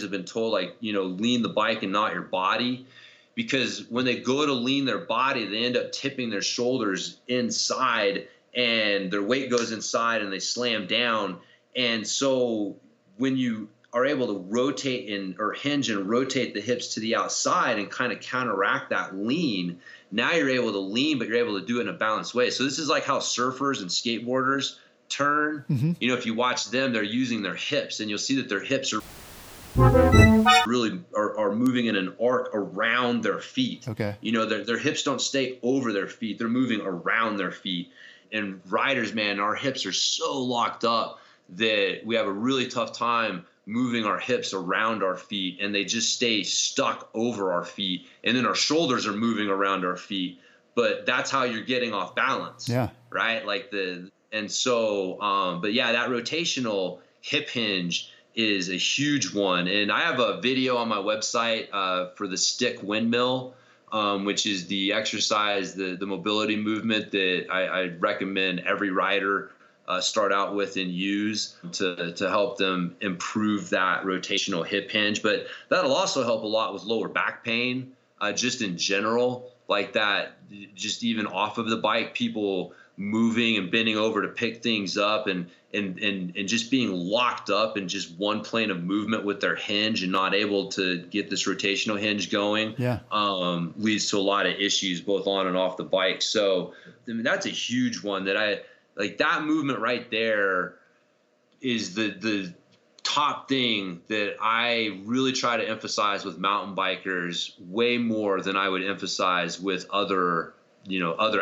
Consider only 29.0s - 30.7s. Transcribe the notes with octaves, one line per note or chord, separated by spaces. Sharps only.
A#1 B2 C4 G#4
E2 B3 C4
A1 F2 G#2 A3 E6 B6
A3
A#4 F#5 D#6 F#6 A6 A#6